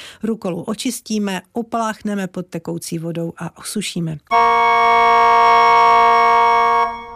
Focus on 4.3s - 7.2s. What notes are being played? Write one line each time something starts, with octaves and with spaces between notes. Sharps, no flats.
A#3 C#6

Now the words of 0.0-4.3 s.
rukolu očistíme, opláchneme pod tekoucí vodou a osušíme.